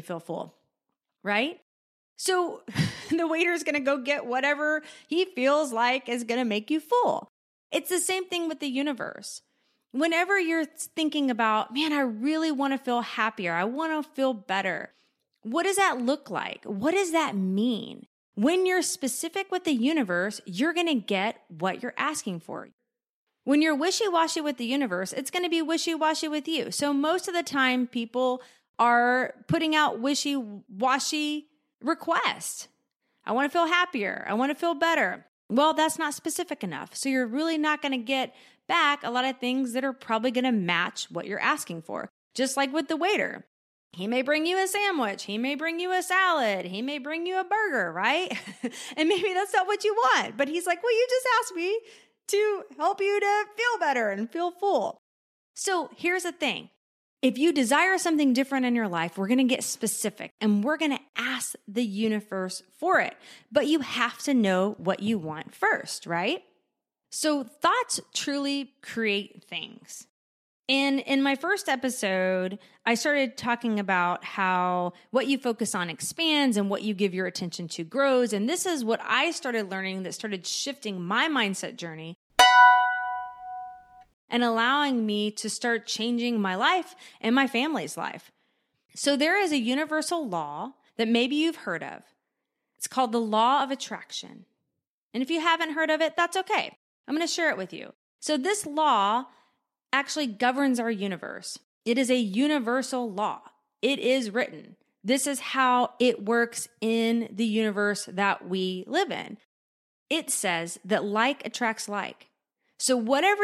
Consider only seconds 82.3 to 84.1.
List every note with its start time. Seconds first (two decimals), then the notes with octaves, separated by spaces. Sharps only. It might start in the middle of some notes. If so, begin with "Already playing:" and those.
82.39 F#5 B5